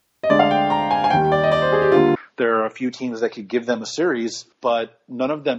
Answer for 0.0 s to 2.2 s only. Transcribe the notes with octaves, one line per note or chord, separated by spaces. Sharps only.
D#5
D2 D3 G#3 D4 D5
F5
G5
A#5
G#5
G#5
D#2 D#3 G3 G5
D5
D#5
D5
C5
G#4
G4
D3 G3 A#3 F4